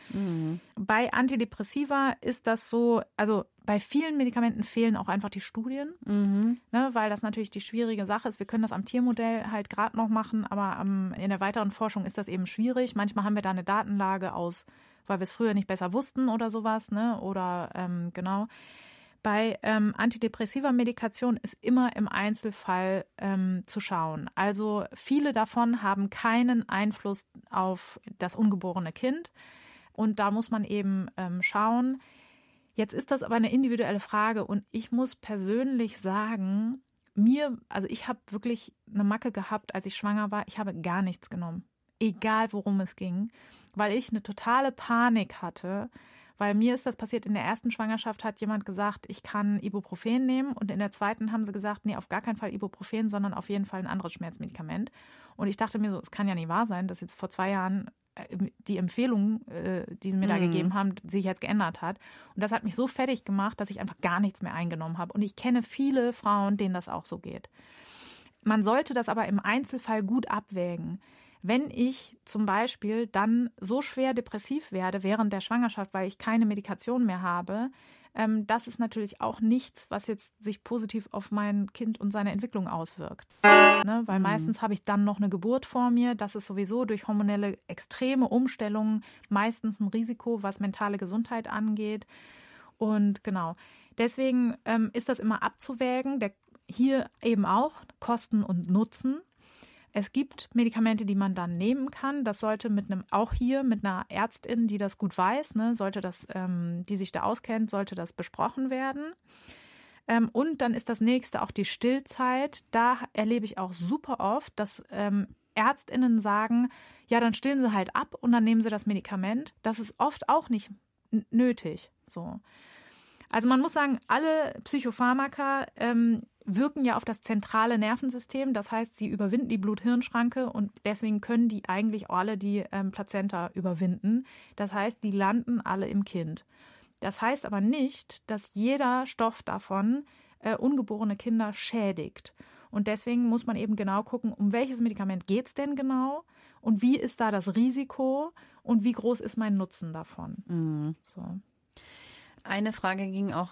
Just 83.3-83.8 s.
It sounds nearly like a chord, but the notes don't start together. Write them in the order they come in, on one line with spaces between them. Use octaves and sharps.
G#3 D4 F#4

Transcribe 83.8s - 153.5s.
Ne? Weil mhm. meistens habe ich dann noch eine Geburt vor mir. Das ist sowieso durch hormonelle extreme Umstellungen meistens ein Risiko, was mentale Gesundheit angeht. Und genau, deswegen ähm, ist das immer abzuwägen. Der, hier eben auch Kosten und Nutzen. Es gibt Medikamente, die man dann nehmen kann. Das sollte mit einem, auch hier mit einer Ärztin, die das gut weiß, ne, sollte das, ähm, die sich da auskennt, sollte das besprochen werden. Ähm, und dann ist das nächste auch die Stillzeit. Da erlebe ich auch super oft, dass ähm, Ärztinnen sagen, ja, dann stillen sie halt ab und dann nehmen sie das Medikament. Das ist oft auch nicht nötig. So. Also man muss sagen, alle Psychopharmaka ähm, wirken ja auf das zentrale Nervensystem. Das heißt, sie überwinden die Blut-Hirn-Schranke und deswegen können die eigentlich alle die ähm, Plazenta überwinden. Das heißt, die landen alle im Kind. Das heißt aber nicht, dass jeder Stoff davon äh, ungeborene Kinder schädigt. Und deswegen muss man eben genau gucken, um welches Medikament geht's denn genau und wie ist da das Risiko und wie groß ist mein Nutzen davon. Mhm. So. Eine Frage ging auch.